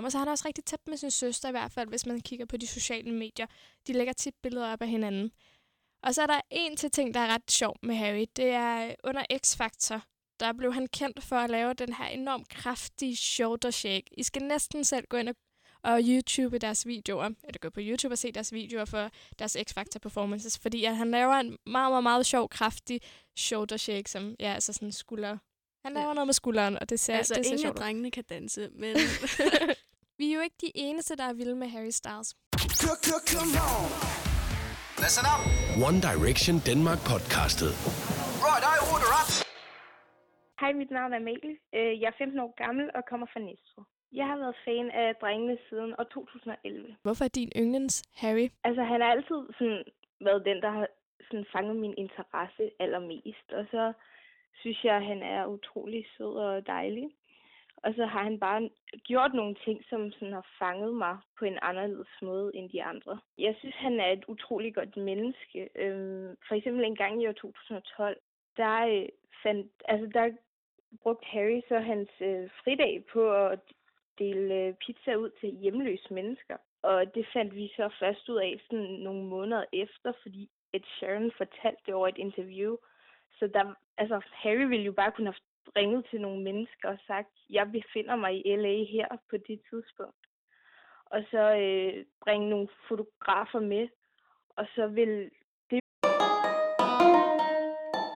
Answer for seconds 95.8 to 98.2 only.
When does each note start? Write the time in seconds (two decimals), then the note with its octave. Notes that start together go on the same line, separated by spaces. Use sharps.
96.03 D5
96.20 G#4
96.44 D#5
96.79 B3
97.00 F4
97.14 D#4
97.39 D#4
97.94 A5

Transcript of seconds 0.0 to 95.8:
Og så er han også rigtig tæt med sin søster i hvert fald, hvis man kigger på de sociale medier. De lægger tit billeder op af hinanden. Og så er der en til ting, der er ret sjov med Harry. Det er øh, under X-Factor. Der blev han kendt for at lave den her enormt kraftige shoulder shake. I skal næsten selv gå ind og, og YouTube deres videoer, eller gå på YouTube og se deres videoer for deres X-Factor performances, fordi at han laver en meget, meget, meget sjov, kraftig shoulder shake, som ja, altså sådan skulder han laver ja. noget med skulderen, og det ser, altså, det ser ingen sjovt af drengene kan danse, men... Vi er jo ikke de eneste, der er vilde med Harry Styles. Listen up. One Direction Denmark podcastet. Right, I order up. Hej, mit navn er Mikkel. Øh, jeg er 15 år gammel og kommer fra Næstved. Jeg har været fan af drengene siden år 2011. Hvorfor er din yndlings Harry? Altså, han har altid sådan været den, der har sådan fanget min interesse allermest. Og så synes jeg, han er utrolig sød og dejlig. Og så har han bare gjort nogle ting, som sådan har fanget mig på en anderledes måde end de andre. Jeg synes, han er et utrolig godt menneske. Øhm, for eksempel en gang i år 2012, der, øh, fandt, altså der brugte Harry så hans øh, fridag på at dele øh, pizza ud til hjemløse mennesker. Og det fandt vi så først ud af sådan nogle måneder efter, fordi Ed Sheeran fortalte det over et interview. Så der, altså, Harry ville jo bare kunne have ringet til nogle mennesker og sagt, jeg befinder mig i LA her på det tidspunkt. Og så øh, bringe nogle fotografer med, og så vil det